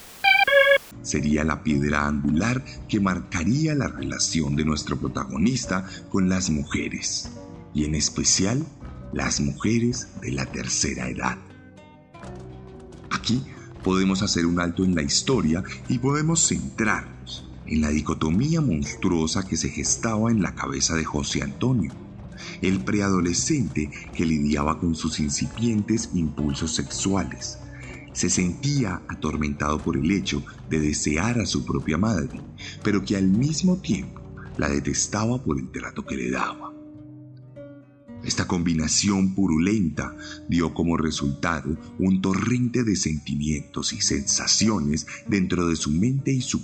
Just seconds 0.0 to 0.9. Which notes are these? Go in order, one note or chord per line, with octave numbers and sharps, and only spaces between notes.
G5
C#5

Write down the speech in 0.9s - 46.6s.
sería la piedra angular que marcaría la relación de nuestro protagonista con las mujeres, y en especial las mujeres de la tercera edad. Aquí podemos hacer un alto en la historia y podemos centrarnos en la dicotomía monstruosa que se gestaba en la cabeza de José Antonio, el preadolescente que lidiaba con sus incipientes impulsos sexuales. Se sentía atormentado por el hecho de desear a su propia madre, pero que al mismo tiempo la detestaba por el trato que le daba. Esta combinación purulenta dio como resultado un torrente de sentimientos y sensaciones dentro de su mente y su